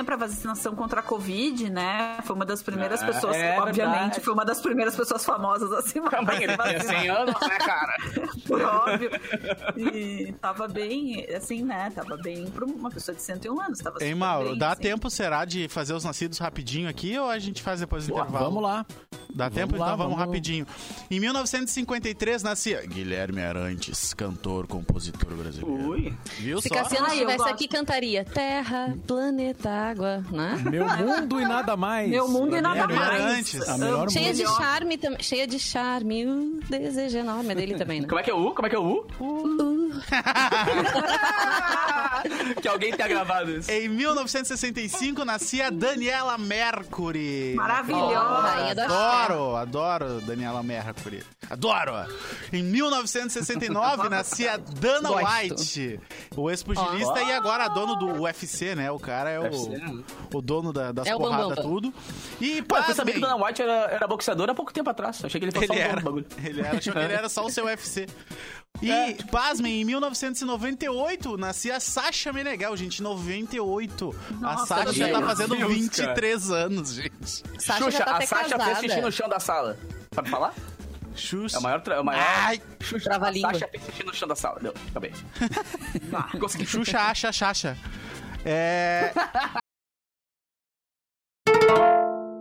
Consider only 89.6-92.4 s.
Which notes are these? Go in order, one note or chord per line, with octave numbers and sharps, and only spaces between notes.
A4
A#4
A4
A3
F4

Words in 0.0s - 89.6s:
para vacinação contra a Covid, né? Foi uma das primeiras É, pessoas, é obviamente, verdade. foi uma das primeiras pessoas famosas a se Também ele tinha 100 anos, né, cara? por óbvio. E tava bem, assim, né? Tava bem pra uma pessoa de 101 anos. Tava Hein, super Mauro, bem, dá assim. tempo, será, de fazer os nascidos rapidinho aqui ou a gente faz depois do intervalo? Vamos lá. Dá Vamos tempo? lá, então vamos, vamos- rapidinho. Em 1953 nascia Guilherme Arantes, cantor, compositor brasileiro. Ui. Viu Se só? Cassiano eu estivesse aqui, cantaria Terra, planeta, água, né? Meu mundo e nada mais. Meu mundo e nada Guilherme mais. Arantes. A melhor Cheia de charme, tam- cheia de charme. O desejo enorme é dele também, né? Como é que é o U? Como é que é o U? que alguém tenha gravado isso. Em 1965 nascia Daniela Mercury. Maravilhosa. Rainha Adoro, adoro Daniela Mercury. Adoro! Em 1969 nascia Dana Gosto. White, o ex-pugilista e agora dono do UFC, né? O cara é o, né? o dono da- das É porradas, tudo. E Pô, eu saber que Dana White era, era boxeador há pouco tempo atrás. Achei que ele ele era, bagulho. ele era, achou que ele era só o seu UFC. E, É. pasmem, em 1998 nascia a Sasha Meneghel, gente, 98. a Nossa, Sasha já tá fazendo Deus, 23 anos, gente. Sasha Xuxa, já tá a até Sasha casada. fez xixi no chão da sala. Sabe falar? Xuxa. É o maior... tra- É o maior... Ai, Xuxa, a Sasha fez xixi no chão da sala. Deu, acabei. Consegui. Xuxa acha Xaxa. É,